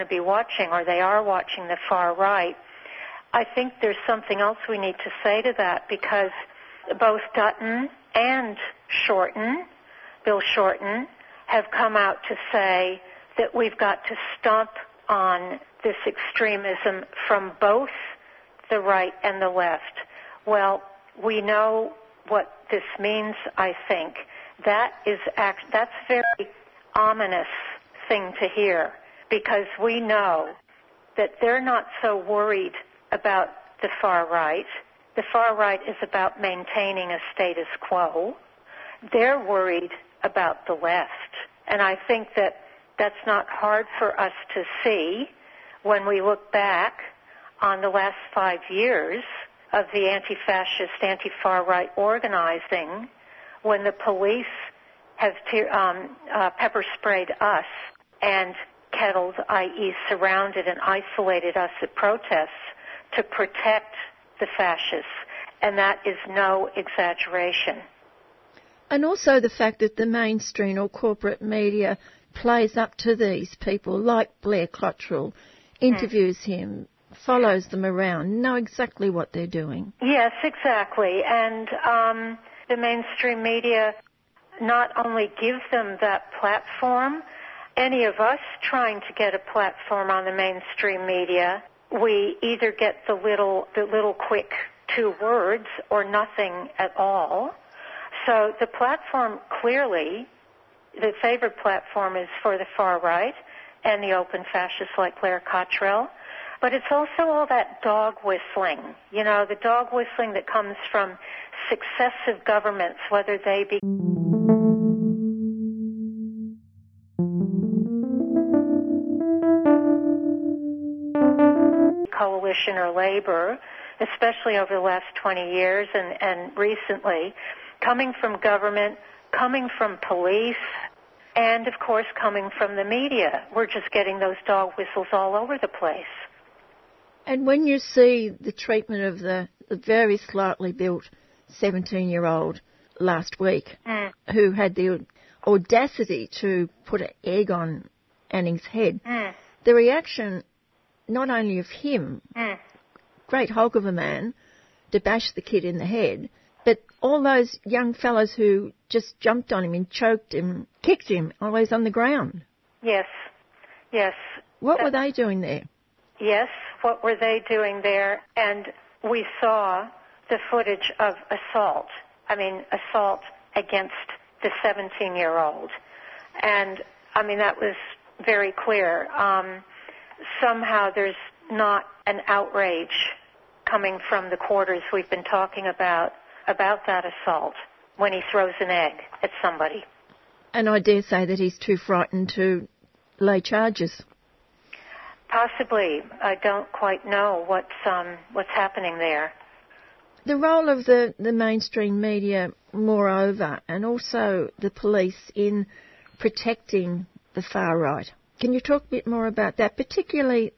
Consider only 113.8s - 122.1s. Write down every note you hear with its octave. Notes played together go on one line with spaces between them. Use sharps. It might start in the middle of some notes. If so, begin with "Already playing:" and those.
G3
F3
E3
A3
A3
F3
G3
A3
A#3
C4
E4
E4
D4
E4
E4
D4
D4
C4
D4
E4
E4
F4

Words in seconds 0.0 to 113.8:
to be watching or they are watching the far right, I think there's something else we need to say to that because both Dutton and Shorten, Bill Shorten, have come out to say that we've got to stomp on this extremism from both the right and the left. Well, we know what this means, I think. That is act, that's very ominous thing to hear because we know that they're not so worried about the far right. The far right is about maintaining a status quo. They're worried about the left. And I think that that's not hard for us to see when we look back on the last five years of the anti-fascist, anti-far right organizing when the police have te- um, uh, pepper sprayed us and kettled, i.e., surrounded and isolated us at protests to protect the fascists. And that is no exaggeration. And also the fact that the mainstream or corporate media plays up to these people, like Blair Cottrell, interviews mm. him, follows them around, know exactly what they're doing. Yes, exactly. And um, the mainstream media not only give them that platform, any of us trying to get a platform on the mainstream media, we either get the little the little quick two words or nothing at all. So the platform clearly the favored platform is for the far right and the open fascists like Blair Cottrell. But it's also all that dog whistling, you know, the dog whistling that comes from successive governments, whether they be